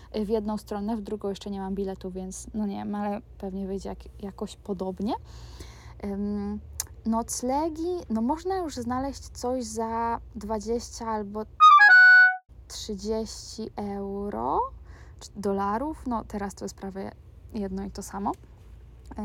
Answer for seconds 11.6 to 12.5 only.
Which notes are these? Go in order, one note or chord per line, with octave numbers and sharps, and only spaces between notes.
D#6
D6
G#5
F#5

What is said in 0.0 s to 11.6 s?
w jedną stronę, w drugą jeszcze nie mam biletu, więc no nie wiem, ale pewnie wyjdzie jak, jakoś podobnie. Um, noclegi, no można już znaleźć coś za 20 albo